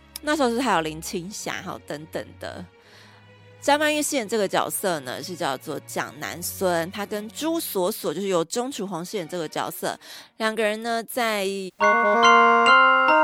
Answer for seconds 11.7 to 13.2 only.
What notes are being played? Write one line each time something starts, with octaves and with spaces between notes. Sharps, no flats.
G#3 A#5 C#6 F#6 C7
A#3
G#3
A#3
C6 F6 C7 F7
C4 C6 F6 C7 F7
D#4 A#5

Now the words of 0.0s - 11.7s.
那时候是还有林青霞哈等等的。张曼玉饰演这个角色呢，是叫做蒋南孙。她跟朱锁锁就是由钟楚红饰演这个角色，两个人呢在